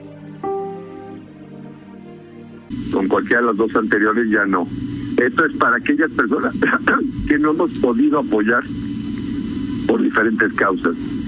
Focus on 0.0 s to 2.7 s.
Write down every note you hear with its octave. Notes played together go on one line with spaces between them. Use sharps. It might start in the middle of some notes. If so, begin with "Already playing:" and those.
Already playing: G#2 D#3 G3 D4
G#2 F3 C4 D#4 G4
G2 D3 G3 A#3 D#4
G2 D#3 A#3 F4